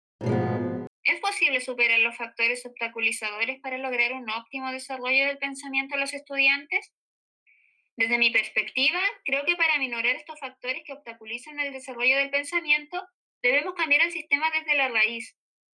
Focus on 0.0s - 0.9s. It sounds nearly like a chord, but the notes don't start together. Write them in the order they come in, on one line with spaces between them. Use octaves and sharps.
G#2 B2 F3 G#3 B3